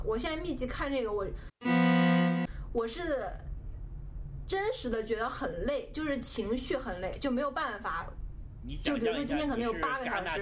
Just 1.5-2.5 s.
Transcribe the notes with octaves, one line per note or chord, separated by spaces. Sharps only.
F3 B3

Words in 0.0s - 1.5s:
我现在密集看这个，我